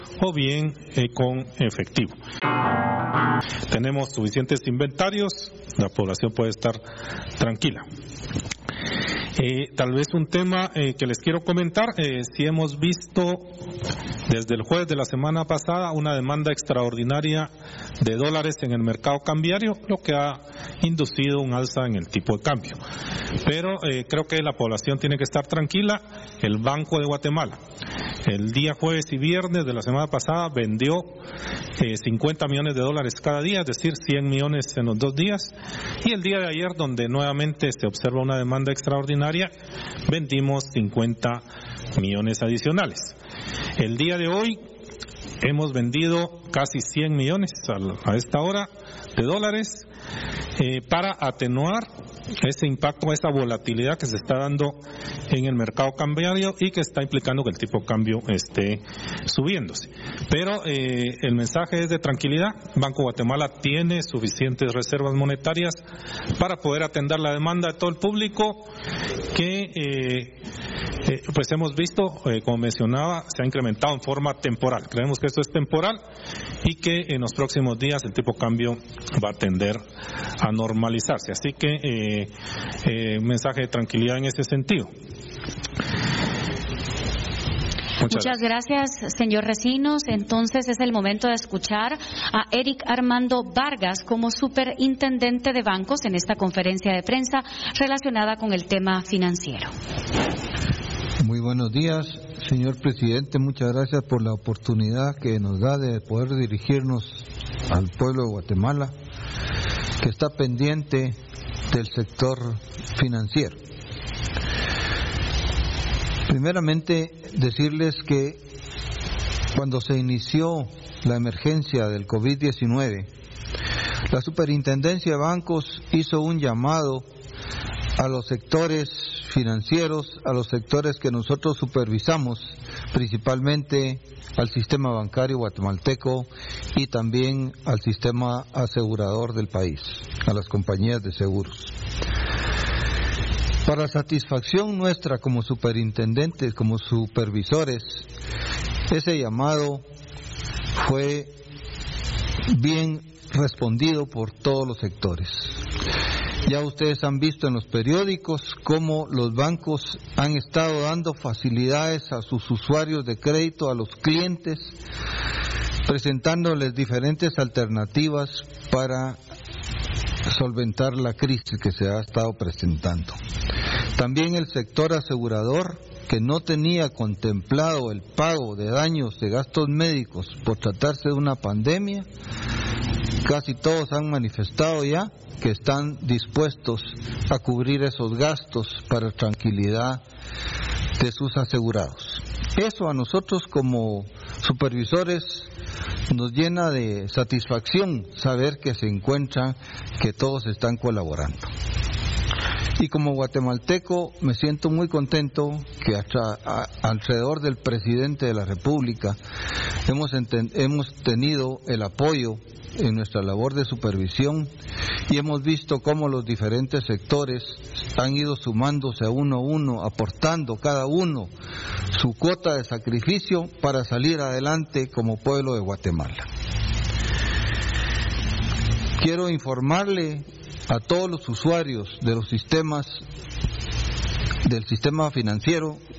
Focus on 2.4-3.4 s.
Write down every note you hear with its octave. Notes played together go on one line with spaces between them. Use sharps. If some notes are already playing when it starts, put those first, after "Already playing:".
B2 D3 F3 G#3 F#4 G#4
G2 B2 A#3
E3
B2 D3 D#3 G#3 A#3 B3